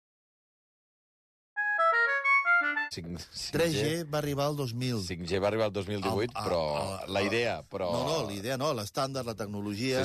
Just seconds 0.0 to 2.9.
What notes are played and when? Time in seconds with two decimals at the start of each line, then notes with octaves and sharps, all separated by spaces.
1.57 G#5
1.78 E5
1.93 A#4
2.07 C#5
2.24 C#6
2.46 F5
2.62 D4
2.76 A5